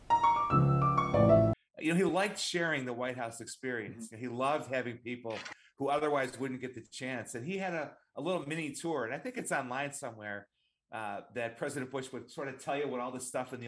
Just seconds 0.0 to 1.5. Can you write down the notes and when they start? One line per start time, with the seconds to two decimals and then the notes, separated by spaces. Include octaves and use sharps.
0.10 A#5
0.23 C#6
0.36 D6
0.50 C#2 C#3 F3 E6
0.82 D6
0.98 C#6
1.13 A1 A2 F3 D5
1.29 E5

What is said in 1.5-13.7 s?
you know, he liked sharing the White House experience. He loved having people who otherwise wouldn't get the chance. And he had a, a little mini tour, and I think it's online somewhere uh, that President Bush would sort of tell you what all the stuff in the